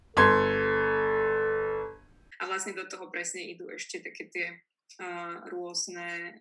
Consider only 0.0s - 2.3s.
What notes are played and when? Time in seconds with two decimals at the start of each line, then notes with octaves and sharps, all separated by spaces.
0.17 G1 A4 C6 G#6